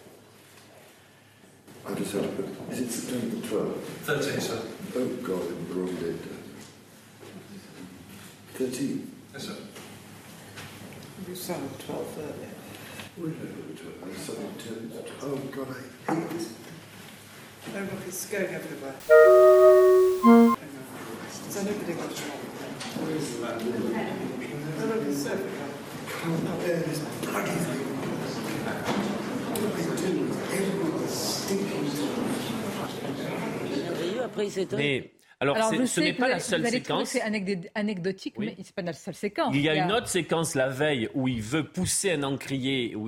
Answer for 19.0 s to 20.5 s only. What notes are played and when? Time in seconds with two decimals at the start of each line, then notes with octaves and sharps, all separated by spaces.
19.10 A#4 D#5
19.25 F#4
20.24 A#3 C6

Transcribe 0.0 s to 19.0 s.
Oh, look, it's going over the back.